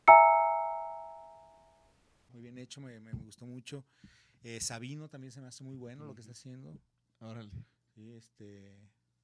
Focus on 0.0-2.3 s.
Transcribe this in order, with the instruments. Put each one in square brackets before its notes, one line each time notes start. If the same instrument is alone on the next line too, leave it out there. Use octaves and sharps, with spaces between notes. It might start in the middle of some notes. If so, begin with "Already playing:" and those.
[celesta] E5 G#5 A#5 E6 C#7